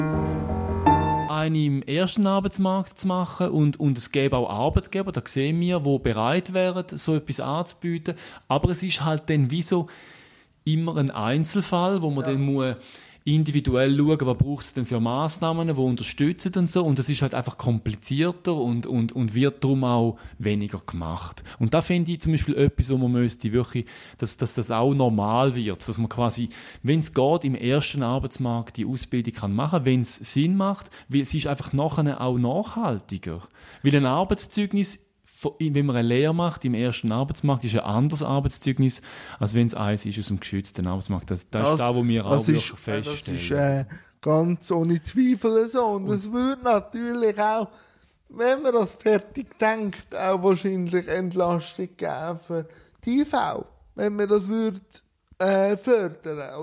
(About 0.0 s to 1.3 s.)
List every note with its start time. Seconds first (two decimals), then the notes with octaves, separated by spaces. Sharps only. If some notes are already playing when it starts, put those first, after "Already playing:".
Already playing: D#3
0.12 F1
0.31 F1
0.48 F1
0.68 F1
0.86 D#3 A5